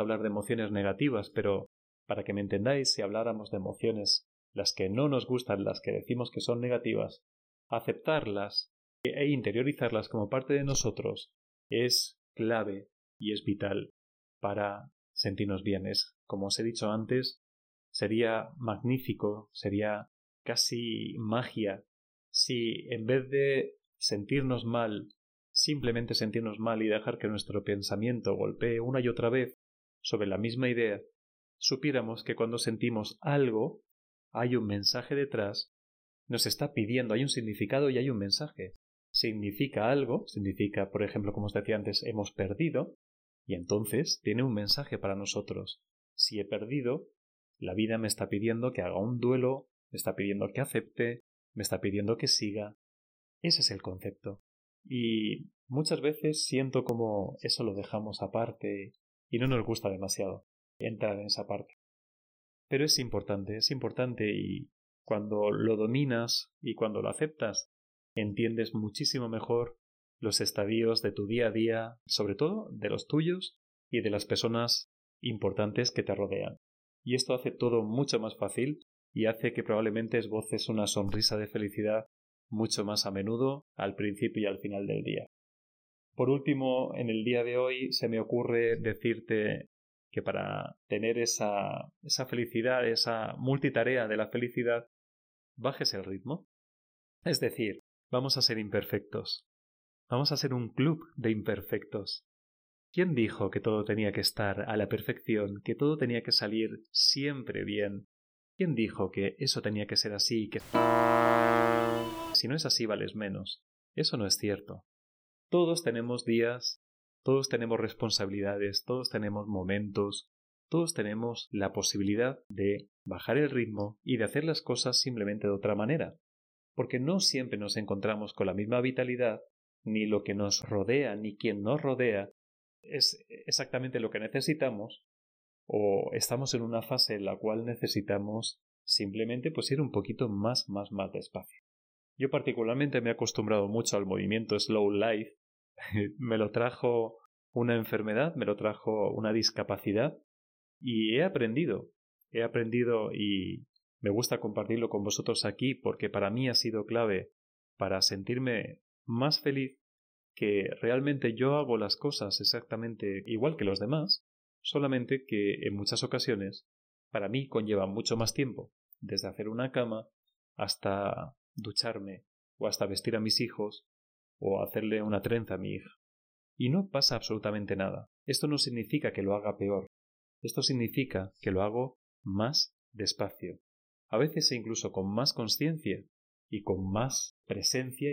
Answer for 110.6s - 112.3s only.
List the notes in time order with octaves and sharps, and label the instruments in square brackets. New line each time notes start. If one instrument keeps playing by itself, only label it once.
[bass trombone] A#2 [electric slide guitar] E4